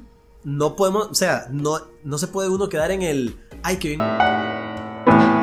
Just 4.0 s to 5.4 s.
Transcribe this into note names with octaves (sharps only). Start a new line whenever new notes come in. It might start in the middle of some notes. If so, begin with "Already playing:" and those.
Already playing: A2 E5
F#5
A2 E3 B3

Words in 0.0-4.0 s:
no podemos, o sea, no, no se puede uno quedar en el, ay, qué bien